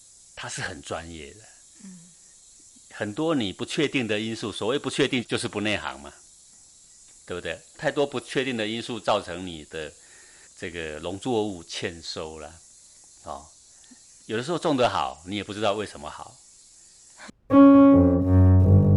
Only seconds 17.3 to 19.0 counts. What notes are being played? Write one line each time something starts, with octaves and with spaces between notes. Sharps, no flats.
C#4
F2
F#2
G1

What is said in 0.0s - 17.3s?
它是很专业的。嗯。很多你不确定的因素，所谓不确定就是不内行嘛，对不对？太多不确定的因素造成你的这个农作物欠收了。哦，有的时候种得好，你也不知道为什么好。